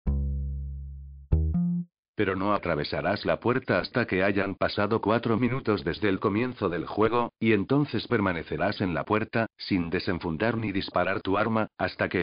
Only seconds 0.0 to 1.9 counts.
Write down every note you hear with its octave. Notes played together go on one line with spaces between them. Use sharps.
C#2
D#2
F3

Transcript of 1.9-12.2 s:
Pero no atravesarás la puerta hasta que hayan pasado cuatro minutos desde el comienzo del juego, y entonces permanecerás en la puerta, sin desenfundar ni disparar tu arma, hasta que